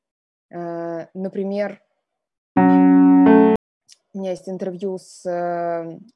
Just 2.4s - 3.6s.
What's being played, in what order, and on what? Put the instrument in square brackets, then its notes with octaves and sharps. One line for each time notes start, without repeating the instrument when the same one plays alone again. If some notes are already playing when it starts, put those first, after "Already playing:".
[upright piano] F#3 [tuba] C#4
[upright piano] A3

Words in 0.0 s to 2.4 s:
Э, например,